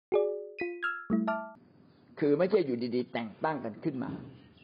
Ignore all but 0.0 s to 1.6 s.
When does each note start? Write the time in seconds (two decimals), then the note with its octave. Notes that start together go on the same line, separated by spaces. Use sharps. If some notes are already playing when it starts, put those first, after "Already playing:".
0.12 F#4 G#4 D5
0.59 F4 B6 D#7
0.83 E6 F6 G#6
1.10 G3 A3 E4
1.28 E5 A5 D6 F6